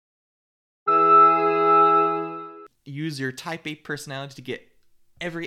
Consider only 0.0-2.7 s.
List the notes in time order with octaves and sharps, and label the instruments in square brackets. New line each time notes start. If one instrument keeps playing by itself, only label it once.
[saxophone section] E3 G#4 [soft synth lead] E6